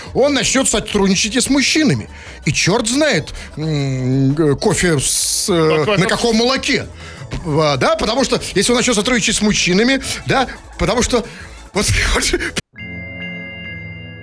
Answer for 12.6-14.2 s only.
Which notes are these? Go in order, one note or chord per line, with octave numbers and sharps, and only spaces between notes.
F2 A2 G#6 C7 F7
G#6 C7 F7
E2 G#2 G#6 C7 F7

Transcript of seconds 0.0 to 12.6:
он начнет сотрудничать и с мужчинами. И черт знает, кофе с, э, Какой- на каком молоке. Да, потому что если он начнет сотрудничать с мужчинами, да, потому что вот вот же